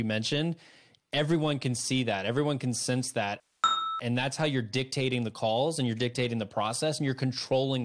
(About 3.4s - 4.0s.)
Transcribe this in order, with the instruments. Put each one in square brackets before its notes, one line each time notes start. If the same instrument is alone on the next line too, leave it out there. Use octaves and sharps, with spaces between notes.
[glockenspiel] E6